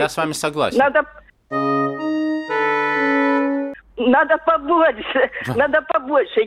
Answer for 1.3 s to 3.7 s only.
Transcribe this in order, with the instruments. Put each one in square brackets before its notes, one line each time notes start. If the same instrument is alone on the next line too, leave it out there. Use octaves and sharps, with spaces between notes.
[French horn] C#3 [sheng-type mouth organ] D#5
[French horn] D#4 [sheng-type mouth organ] A#5
[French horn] D3 [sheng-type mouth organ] A4 B4
[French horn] C#4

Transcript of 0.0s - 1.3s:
Я, я с вами согласен. Надо